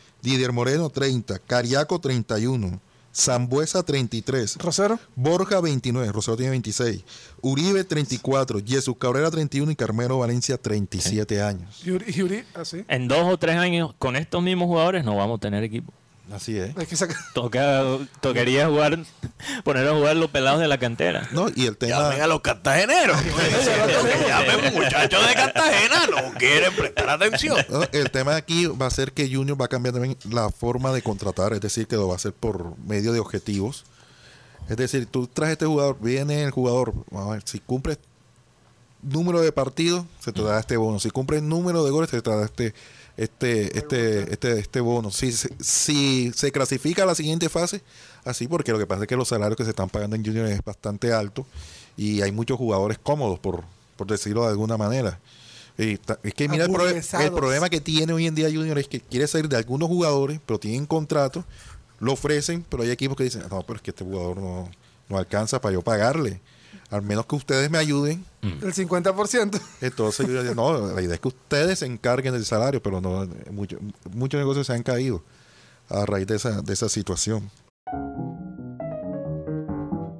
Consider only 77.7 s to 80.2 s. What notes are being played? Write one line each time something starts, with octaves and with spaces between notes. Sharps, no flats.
F#5
C#2 F5
C3 E3
B1
B2
G#1 E5
D#5
F#2 D3 D#5
C#5
D#2
D#3
G1
G2 E3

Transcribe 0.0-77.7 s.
Didier Moreno, 30, Cariaco, 31, Zambuesa, 33, Rosero. Borja 29, Rosero tiene 26, Uribe 34, Jesús Cabrera 31 y Carmelo Valencia 37 años. Yuri, Yuri, así. En dos o tres años, con estos mismos jugadores, no vamos a tener equipo. Así es. Que. Toca, tocaría jugar, poner a jugar los pelados de la cantera. No, y el tema Llamen a los cartageneros. Llamen muchachos de Cartagena, no quieren prestar atención. No, el tema aquí va a ser que Junior va a cambiar también la forma de contratar, es decir, que lo va a hacer por medio de objetivos. Es decir, tú traes este jugador, viene el jugador, vamos a ver, si cumple número de partidos, se te da este bono. Si cumple número de goles, se te da este este este este este bono. Si, se- si se clasifica a la siguiente fase, así porque lo que pasa es que los salarios que se están pagando en Junior es bastante alto y hay muchos jugadores cómodos por por decirlo de alguna manera. Y ta- es que mira el problema que tiene hoy en día Junior es que quiere salir de algunos jugadores, pero tienen contrato, lo ofrecen, pero hay equipos que dicen, no, pero es que este jugador no, no alcanza para yo pagarle. Al menos que ustedes me ayuden. El 50%. Entonces yo digo, no, la idea es que ustedes se encarguen del salario, pero no, mucho- muchos negocios se han caído a raíz de esa, de esa situación